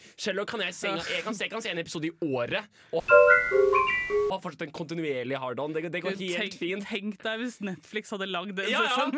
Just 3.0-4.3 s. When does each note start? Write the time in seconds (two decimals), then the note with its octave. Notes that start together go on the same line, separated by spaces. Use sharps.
3.08 B4 D5 C6 F6 E7
3.27 F6 F#6 B6 C7
3.51 G4 G#4 C5
3.73 C6 C#6 D7 D#7
3.87 B6 D7 F7
4.10 G#4